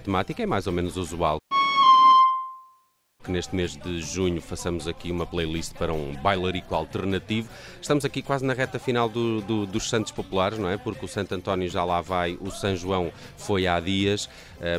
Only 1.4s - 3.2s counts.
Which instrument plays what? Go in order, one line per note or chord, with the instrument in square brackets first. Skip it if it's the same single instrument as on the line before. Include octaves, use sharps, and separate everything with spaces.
[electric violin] C#6
C6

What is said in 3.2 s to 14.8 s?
que neste mês de junho façamos aqui uma playlist para um bailarico alternativo. Estamos aqui quase na reta final do- do- dos Santos Populares, não é? Porque o Santo António já lá vai, o São João foi há dias, eh,